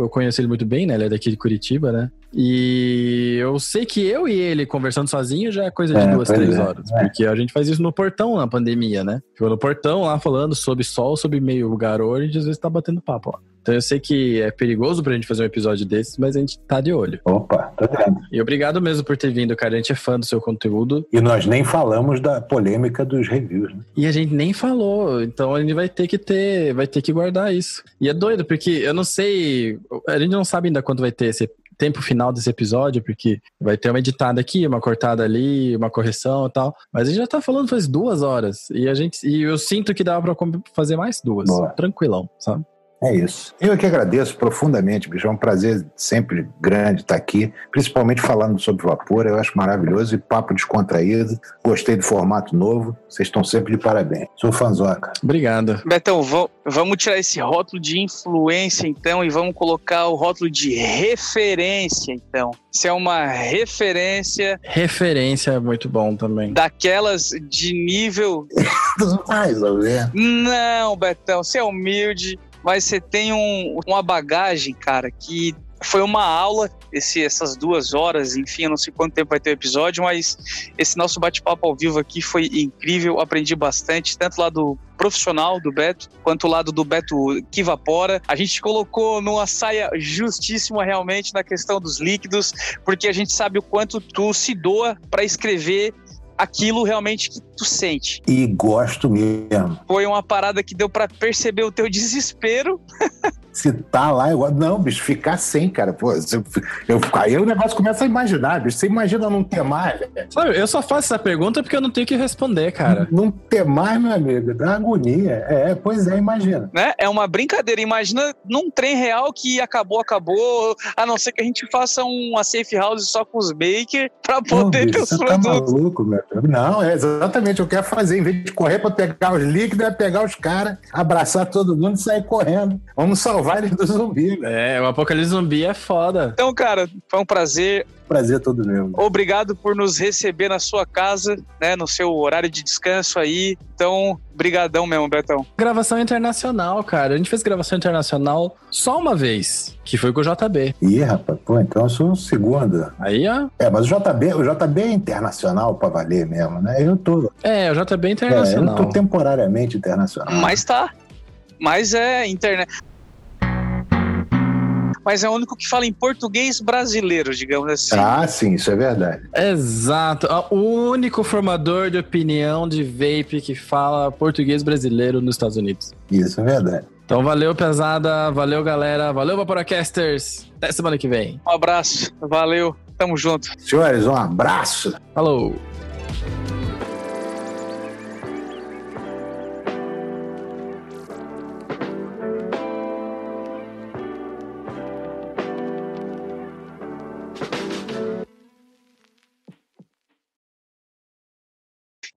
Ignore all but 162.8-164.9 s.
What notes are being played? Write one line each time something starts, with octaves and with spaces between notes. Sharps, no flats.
B1 F#3
F2 F3 F#3 A#3
B2 F#3 C4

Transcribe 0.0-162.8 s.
Eu conheço ele muito bem, né? Ele é daqui de Curitiba, né? E eu sei que eu e ele conversando sozinho já é coisa de É, duas, três é, horas. é. Porque a gente faz isso no portão na pandemia, né? Ficou no portão lá falando sobre sol, sobre meio garoto, gente às vezes tá batendo papo lá. Então eu sei que é perigoso pra gente fazer um episódio desses, mas a gente tá de olho. Opa, tá vendo? E obrigado mesmo por ter vindo, cara. A gente é fã do seu conteúdo. E nós nem falamos da polêmica dos reviews, né? E a gente nem falou, então a gente vai ter que ter, vai ter que guardar isso. E é doido, porque eu não sei, a gente não sabe ainda quanto vai ter esse tempo final desse episódio, porque vai ter uma editada aqui, uma cortada ali, uma correção e tal. Mas a gente já tá falando faz duas horas. E a gente, e eu sinto que dava pra fazer mais duas. Boa. Tranquilão, sabe? É isso. Eu que agradeço profundamente, bicho. É um prazer sempre grande estar aqui, principalmente falando sobre vapor. Eu acho maravilhoso e papo descontraído. Gostei do formato novo. Vocês estão sempre de parabéns. Sou fãzoca. Obrigado. Betão, va- vamos tirar esse rótulo de influência, então, e vamos colocar o rótulo de referência, então. Isso é uma referência Referência é muito bom também. daquelas de nível. Mais ou menos. Não, Betão, você é humilde, mas você tem um- uma bagagem, cara, que foi uma aula, esse, essas duas horas, enfim, eu não sei quanto tempo vai ter o episódio, mas esse nosso bate-papo ao vivo aqui foi incrível, aprendi bastante, tanto lá do profissional do Beto, quanto o lado do Beto que evapora. A gente colocou numa saia justíssima realmente na questão dos líquidos, porque a gente sabe o quanto tu se doa para escrever aquilo realmente que tu sente. E gosto mesmo. Foi uma parada que deu para perceber o teu desespero. Se tá lá, eu não, bicho, ficar sem, cara. Pô, eu, eu, aí o negócio começa a imaginar, bicho. Você imagina não ter mais, velho. Sabe, eu só faço essa pergunta porque eu não tenho que responder, cara. Não ter mais, meu amigo, dá agonia. É, pois é, imagina. Né? É uma brincadeira. Imagina num trem real que acabou, acabou, a não ser que a gente faça uma safe house só com os baker pra poder não, ter os você produtos. Tá maluco, meu amigo. Não, é exatamente o que eu quero fazer. Em vez de correr pra pegar os líquidos, é pegar os caras, abraçar todo mundo e sair correndo. Vamos salvar eles do zumbi, velho. É, o apocalipse zumbi é foda. Então, cara, foi um prazer. Prazer todo meu. Obrigado por nos receber na sua casa, né, no seu horário de descanso aí. Então, brigadão mesmo, Betão. Gravação internacional, cara. A gente fez gravação internacional só uma vez, que foi com o JB. Ih, rapaz, pô, então eu sou o segundo. Aí, ó. É, mas o JB, o JB é internacional pra valer mesmo, né? Eu tô. É, o JB é É, eu internacional. tô temporariamente internacional. Mas tá. Mas é internet.